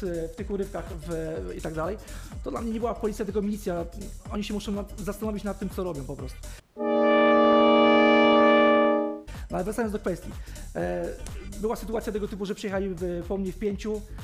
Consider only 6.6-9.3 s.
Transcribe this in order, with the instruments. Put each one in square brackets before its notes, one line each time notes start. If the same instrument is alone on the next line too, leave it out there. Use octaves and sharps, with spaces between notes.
[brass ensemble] A#3 D#4 G#4 D5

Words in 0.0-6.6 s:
e, w tych urywkach w, i tak dalej, to dla mnie nie była policja, tylko milicja. Oni się muszą nad, zastanowić nad tym, co robią po prostu.